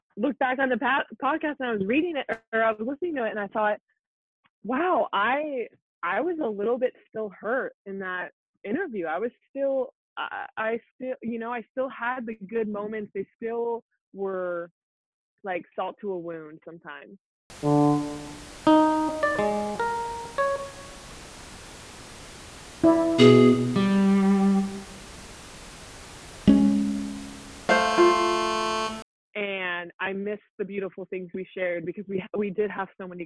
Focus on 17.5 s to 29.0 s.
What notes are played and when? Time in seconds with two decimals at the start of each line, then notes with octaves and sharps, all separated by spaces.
17.64 D3
18.67 D#4
19.23 D5
19.39 G#3
19.80 A#4
20.38 C#5
22.84 E4 D5
23.19 B2 G#4
23.76 G3
26.47 G#3 C#4
27.69 A3 C5 F5
27.98 F4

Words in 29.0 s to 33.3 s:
And I missed the beautiful things we shared because we we did have so many